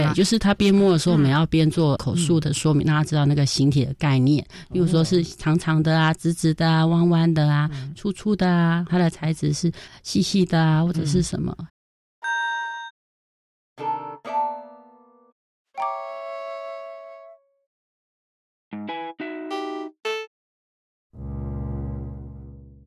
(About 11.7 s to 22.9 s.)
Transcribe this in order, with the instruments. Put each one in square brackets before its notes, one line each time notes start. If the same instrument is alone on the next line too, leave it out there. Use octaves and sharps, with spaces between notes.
[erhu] A#5 [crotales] G6
[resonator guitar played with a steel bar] C3 D#3 D4 A4 A#4
A#3 B3 C#5 D5 E5 A5
[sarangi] C#5 [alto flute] E5 [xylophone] G5 A#5 D6
[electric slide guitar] G#2
E4 B4 G#5
D#4 F#4 E5
[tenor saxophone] G4
A4
[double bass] C#2 A#2